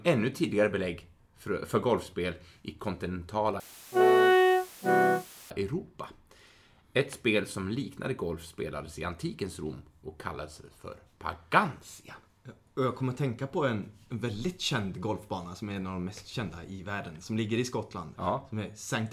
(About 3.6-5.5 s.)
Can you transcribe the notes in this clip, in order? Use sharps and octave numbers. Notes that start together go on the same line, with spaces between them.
B2 A3 F#4
C3 E3 G3 B3 F#4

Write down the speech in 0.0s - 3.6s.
ännu tidigare belägg för, för golfspel i kontinentala